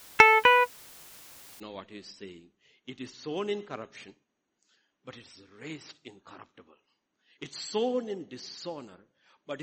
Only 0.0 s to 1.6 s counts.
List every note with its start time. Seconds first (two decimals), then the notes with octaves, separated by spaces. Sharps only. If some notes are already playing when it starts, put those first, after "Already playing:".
0.20 A4
0.45 B4